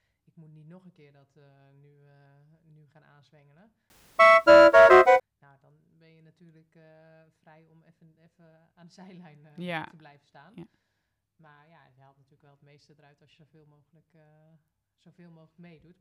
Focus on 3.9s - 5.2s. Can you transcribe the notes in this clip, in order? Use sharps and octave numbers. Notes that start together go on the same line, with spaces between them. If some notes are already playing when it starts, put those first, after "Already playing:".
E5 C#6
E4 D5 F6
A#4 C#5 E5
F#4 C5 D#5 E5
B4 C5 F#5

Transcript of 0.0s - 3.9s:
Ik moet niet nog een keer dat uh, nu, nu gaan aanzwengelen.